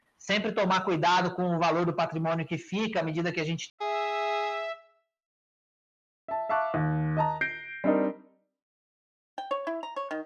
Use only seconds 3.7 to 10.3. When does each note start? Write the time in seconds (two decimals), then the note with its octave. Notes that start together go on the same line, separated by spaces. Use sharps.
3.81 G#4 E5
6.28 E5 A5
6.49 E5 F5 A5 C#6 D6 F#6
6.74 D#2
7.17 D#5 A5 A#5
7.41 G6 A#6 C7 D7
7.84 G3 C4 D4 D#4 A#4
9.38 G5
9.51 C#5
9.67 E4
9.83 A#5
9.96 C#5
10.11 D#3